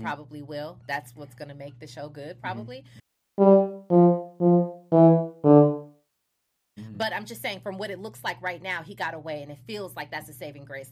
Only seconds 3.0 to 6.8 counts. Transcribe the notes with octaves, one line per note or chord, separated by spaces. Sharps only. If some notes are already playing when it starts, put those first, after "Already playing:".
G3
F3
F3
E3
D3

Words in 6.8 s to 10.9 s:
But I'm just saying from what it looks like right now, he got away and it feels like that's a saving grace.